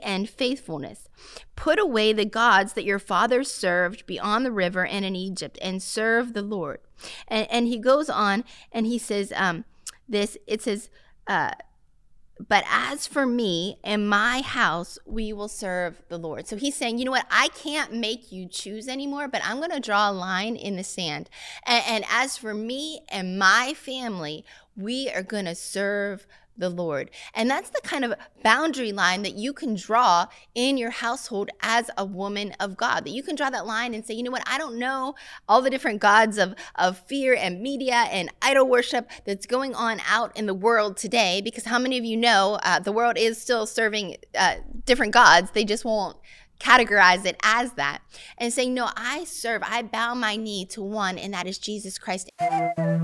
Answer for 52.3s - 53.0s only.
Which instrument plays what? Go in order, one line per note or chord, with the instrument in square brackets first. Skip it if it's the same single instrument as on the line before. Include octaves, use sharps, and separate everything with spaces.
[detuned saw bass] E3 [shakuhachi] F5
[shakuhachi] G5
F5
[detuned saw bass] E3 [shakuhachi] E5
[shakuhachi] D5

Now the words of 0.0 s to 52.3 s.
and faithfulness. Put away the gods that your fathers served beyond the river and in Egypt and serve the Lord. And, and he goes on and he says, um, This, it says, uh, but as for me and my house, we will serve the Lord. So he's saying, you know what? I can't make you choose anymore, but I'm going to draw a line in the sand. And, and as for me and my family, we are going to serve the Lord. And that's the kind of boundary line that you can draw in your household as a woman of God. That you can draw that line and say, you know what, I don't know all the different gods of, of fear and media and idol worship that's going on out in the world today. Because how many of you know uh, the world is still serving uh, different gods? They just won't categorize it as that and saying, No, I serve, I bow my knee to one, and that is Jesus Christ.